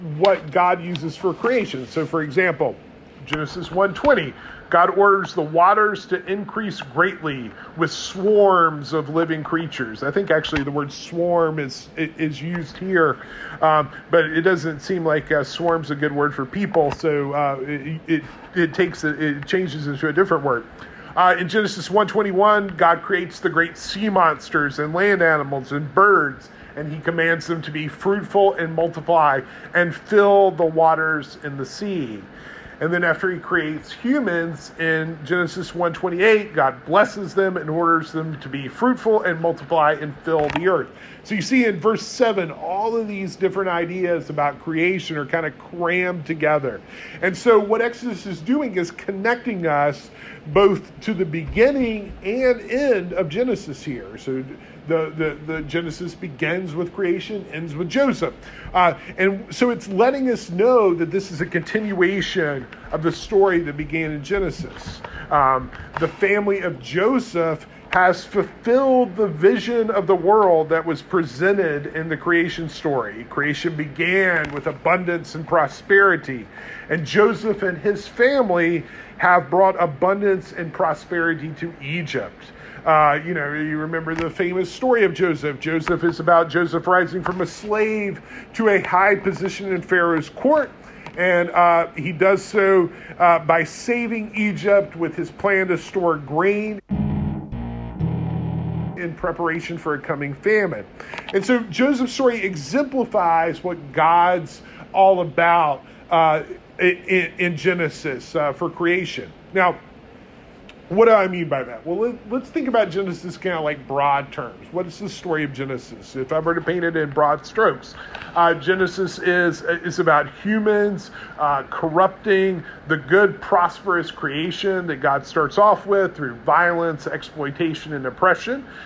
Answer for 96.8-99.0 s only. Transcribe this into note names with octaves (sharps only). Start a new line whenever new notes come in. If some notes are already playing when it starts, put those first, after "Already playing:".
E1 F#2 D3 G#3
A#1
F2 B2 D#3 E3